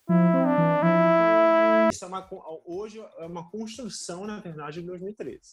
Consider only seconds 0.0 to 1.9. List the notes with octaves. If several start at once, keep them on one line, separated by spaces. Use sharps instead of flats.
F3 E4
C4
D4
E3
F3 E4
A3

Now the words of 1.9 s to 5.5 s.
Isso é uma, hoje é uma construção, na verdade, de 2013.